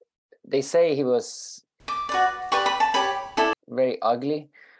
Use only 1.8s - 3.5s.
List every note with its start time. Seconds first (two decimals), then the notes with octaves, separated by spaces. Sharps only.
1.88 D6
2.09 F#4 B4 D5
2.52 G4 B4 D5 C#6
2.66 B5
2.80 A5
2.94 G4 C#5 B5
3.37 E4 A4 D5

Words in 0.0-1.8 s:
they say he was